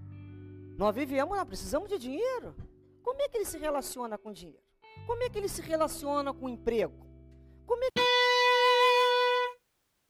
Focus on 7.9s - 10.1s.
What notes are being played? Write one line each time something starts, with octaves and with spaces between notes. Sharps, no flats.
B4 B5